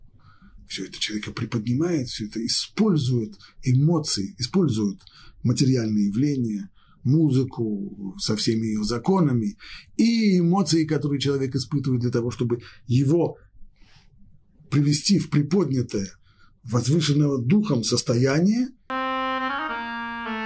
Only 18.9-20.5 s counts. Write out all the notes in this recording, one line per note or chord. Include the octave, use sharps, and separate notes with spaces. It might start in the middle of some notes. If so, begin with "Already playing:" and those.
Already playing: C4
C4
C#4
D#4
A#3
A3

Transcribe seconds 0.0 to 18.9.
все это человека приподнимает, все это использует эмоции, использует материальные явления, музыку со всеми ее законами и эмоции, которые человек испытывает для того, чтобы его привести в приподнятое, возвышенного духом состояние